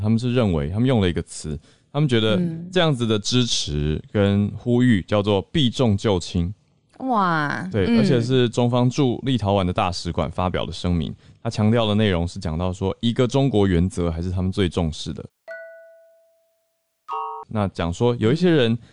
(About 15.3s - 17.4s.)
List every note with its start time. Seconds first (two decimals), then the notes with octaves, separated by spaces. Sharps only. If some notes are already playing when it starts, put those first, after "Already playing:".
15.48 E5 F#6
17.08 A4 G5 A#5 B5 C#6 D#6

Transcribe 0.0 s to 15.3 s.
他们是认为他们用了一个词。他们觉得这样子的支持跟呼吁叫做避重就轻，哇，对，而且是中方驻立陶宛的大使馆发表的声明，他强调的内容是讲到说一个中国原则还是他们最重视的。